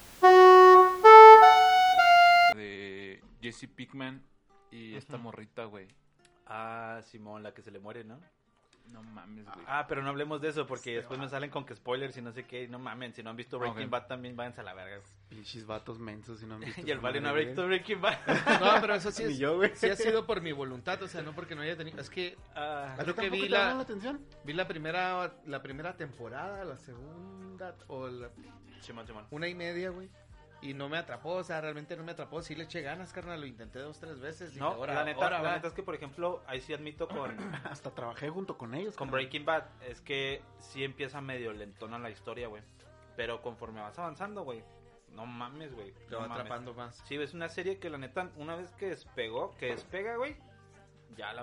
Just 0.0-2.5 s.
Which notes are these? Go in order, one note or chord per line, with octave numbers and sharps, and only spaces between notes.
F#4
A4
F#5
F5